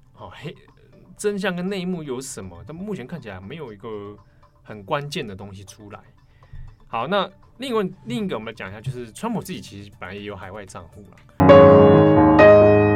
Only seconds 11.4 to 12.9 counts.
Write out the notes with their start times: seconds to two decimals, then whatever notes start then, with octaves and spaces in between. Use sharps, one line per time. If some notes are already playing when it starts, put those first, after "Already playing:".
Already playing: G#1 F#2
11.48 G#2 C#5
11.71 G#3
11.93 D#3
12.16 D#2
12.39 G#2 D#5
12.61 G#2